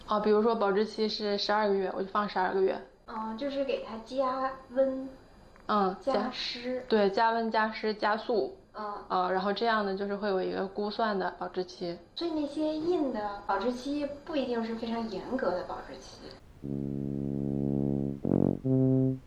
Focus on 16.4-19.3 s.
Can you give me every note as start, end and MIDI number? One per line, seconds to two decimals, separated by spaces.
16.63 18.12 37
18.23 18.49 30
18.65 19.10 48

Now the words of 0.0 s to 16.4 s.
啊，比如说保质期是十二个月，我就放十二个月。嗯，就是给它加温，嗯，加湿，对，加温加湿加速。嗯呃，然后这样呢，就是会有一个估算的保质期。所以那些印的保质期不一定是非常严格的保质期。